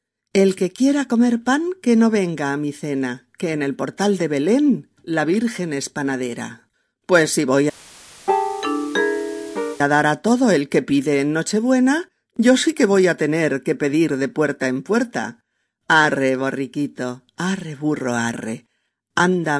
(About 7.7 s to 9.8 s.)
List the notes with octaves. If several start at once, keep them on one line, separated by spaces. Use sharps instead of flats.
G4 G#4 A5
D4 E4 A4
E4 G#4 A#4
D4 A#4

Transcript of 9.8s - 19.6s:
a dar a todo el que pide en Nochebuena, yo sí que voy a tener que pedir de puerta en puerta. Arre, borriquito, arre, burro, arre. Anda